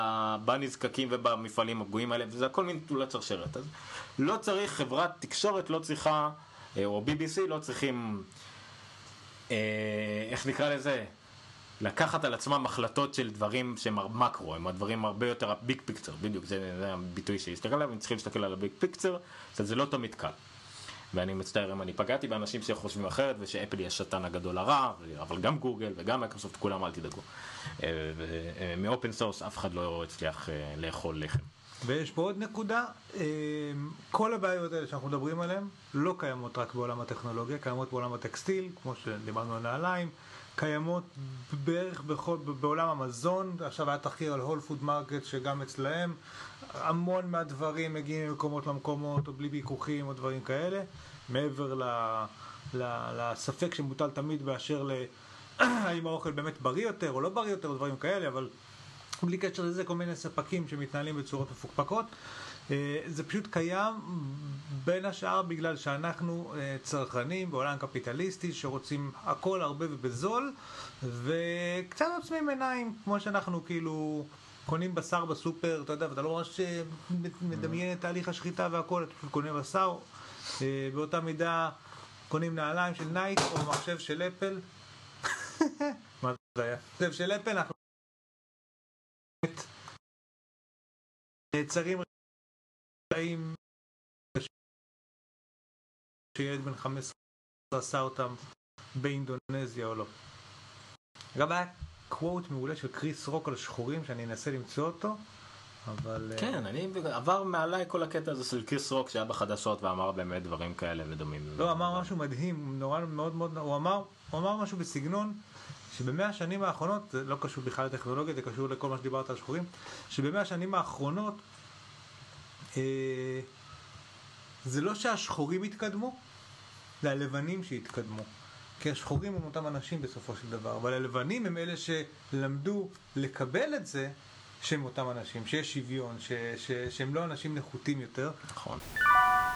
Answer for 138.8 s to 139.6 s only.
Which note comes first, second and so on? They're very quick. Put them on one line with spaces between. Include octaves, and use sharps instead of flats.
A6 F#6 D6 B5 F#5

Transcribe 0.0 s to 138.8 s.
בנזקקים ובמפעלים הפגועים האלה, וזה הכל מין תעולת שרשרת, אז לא צריך, חברת תקשורת לא צריכה, אה, או BBC לא צריכים, אה, איך נקרא לזה? לקחת על עצמם החלטות של דברים שהם מקרו, הם הדברים הרבה יותר, הביג פיקצר, בדיוק, זה, זה הביטוי שהסתכל עליו, הם צריכים להסתכל על הביג פיקצר, זה לא תמיד קל. ואני מצטער אם אני פגעתי באנשים שחושבים אחרת ושאפל היא השטן הגדול הרע, אבל גם גוגל וגם מייקרוסופט, כולם אל תדאגו. אה, מ open source אף אחד לא הצליח לאכול לחם. ויש פה עוד נקודה, אה, כל הבעיות האלה שאנחנו מדברים עליהן לא קיימות רק בעולם הטכנולוגיה, קיימות בעולם הטקסטיל, כמו שדיברנו על נעליים, קיימות בערך בכל, בעולם המזון, עכשיו היה תחקיר על Whole Food Market שגם אצלהם, המון מהדברים מגיעים ממקומות למקומות או בלי ויכוחים או דברים כאלה, מעבר ל, ל, לספק שמוטל תמיד באשר ל... האם האוכל באמת בריא יותר או לא בריא יותר או דברים כאלה, אבל בלי קשר לזה כל מיני ספקים שמתנהלים בצורות מפוקפקות. אה, זה פשוט קיים בין השאר בגלל שאנחנו אה, צרכנים בעולם קפיטליסטי שרוצים הכל הרבה ובזול וקצת עוצמים עיניים כמו שאנחנו כאילו קונים בשר בסופר, אתה יודע, ואתה לא ממש אה, מדמיין את תהליך השחיטה והכל, אתה פשוט קונה בשר. באותה מידה קונים נעליים של נייק או מחשב של אפל. מה זה היה? מחשב של אפל, אנחנו נעצרים רעים שילד בן 15 עשה אותם באינדונזיה או לא. אגב, היה קוואט מעולה של קריס רוק על שחורים, שאני אנסה למצוא אותו, אבל... אה, כן, אני עבר מעליי כל הקטע הזה של קריס רוק שהיה בחדשות ואמר באמת דברים כאלה ודומים. לא, אמר משהו מדהים, נורא מאוד מאוד, הוא אמר, הוא אמר משהו בסגנון שבמאה השנים האחרונות, זה לא קשור בכלל לטכנולוגיה, זה קשור לכל מה שדיברת על שחורים, שבמאה השנים האחרונות, אה, זה לא שהשחורים התקדמו, זה הלבנים שהתקדמו. כי השחורים הם אותם אנשים בסופו של דבר, אבל הלבנים הם אלה שלמדו לקבל את זה שהם אותם אנשים, שיש שוויון, ש, ש, שהם לא אנשים נחותים יותר. נכון.